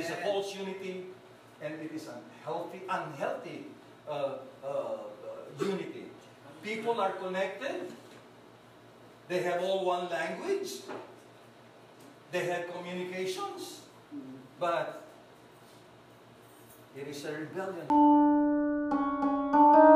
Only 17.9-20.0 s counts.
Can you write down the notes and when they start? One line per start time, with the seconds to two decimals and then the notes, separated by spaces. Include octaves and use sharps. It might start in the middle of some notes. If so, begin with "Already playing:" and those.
Already playing: D4
18.91 C#4
19.22 C#4
19.53 D4
19.73 D#4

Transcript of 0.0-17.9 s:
is a false unity and it is unhealthy, unhealthy uh, uh, uh, unity. People are connected. They have all one language. They have communications. But it is a rebellion